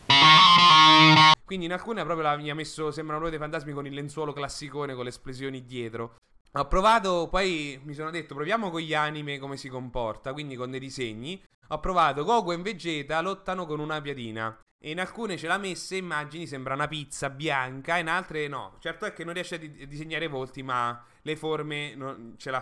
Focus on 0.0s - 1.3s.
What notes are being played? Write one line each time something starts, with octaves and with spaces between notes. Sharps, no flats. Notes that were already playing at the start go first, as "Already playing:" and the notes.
C#3
D#3
F#3
F3
F3
D#3
D#3